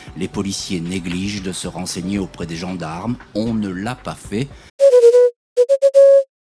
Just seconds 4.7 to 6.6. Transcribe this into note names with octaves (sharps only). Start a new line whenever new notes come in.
C#5
B4
A#4
B4
B4
C#5
C#5
C#5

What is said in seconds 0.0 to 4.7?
les policiers négligent de se renseigner auprès des gendarmes, on ne l'a pas fait,